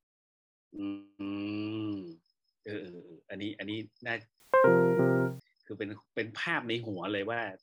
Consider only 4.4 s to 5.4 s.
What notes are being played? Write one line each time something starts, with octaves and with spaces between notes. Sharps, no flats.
C5
C3 F3 A#4
C3 F3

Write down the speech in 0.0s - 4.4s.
อืมเออเออเอออันนี้ อันนี้น่า